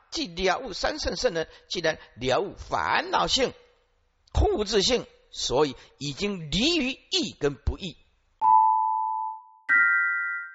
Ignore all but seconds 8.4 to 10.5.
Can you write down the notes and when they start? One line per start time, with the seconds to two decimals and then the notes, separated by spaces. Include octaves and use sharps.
8.42 A5 B5
9.69 F6 G6 A#6 B6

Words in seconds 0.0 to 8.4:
既了悟三圣圣人，既然了悟烦恼性空无自性，所以已经离于义跟不义，